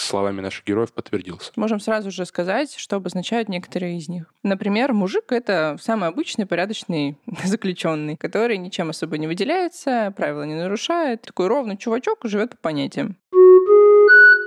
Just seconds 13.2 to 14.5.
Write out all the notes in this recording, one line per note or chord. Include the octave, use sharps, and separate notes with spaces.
F#4
G#4
F#6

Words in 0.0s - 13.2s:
словами наших героев подтвердился. Можем сразу же сказать, что обозначают некоторые из них. Например, мужик— это самый обычный порядочный заключенный, который ничем особо не выделяется, правила не нарушает. Такой ровный чувачок живет по понятиям.